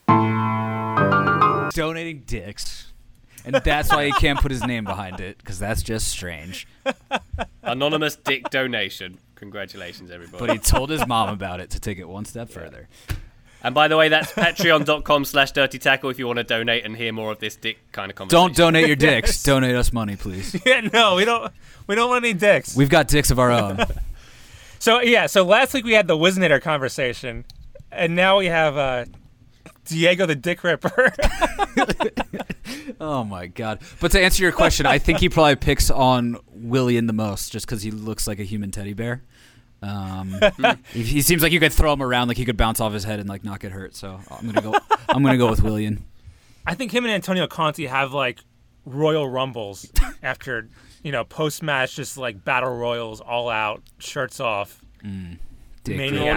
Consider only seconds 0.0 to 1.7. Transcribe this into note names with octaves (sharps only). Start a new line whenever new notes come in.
A2 A5 C6
G2 D3 D#6 G6
D6 F6
D6 F6
C6 D#6